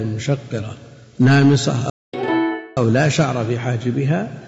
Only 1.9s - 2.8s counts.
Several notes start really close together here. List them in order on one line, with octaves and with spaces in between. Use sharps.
F#4 G4 A4 E4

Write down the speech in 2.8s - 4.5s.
أو لا شعر في حاجبها